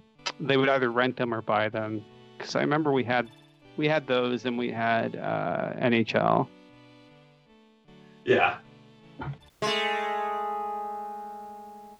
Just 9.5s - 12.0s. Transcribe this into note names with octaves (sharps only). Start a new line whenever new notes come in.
G#3 A3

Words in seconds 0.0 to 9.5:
they would either rent them or buy them. Because I remember we had, we had those, and we had uh, NHL. yeah.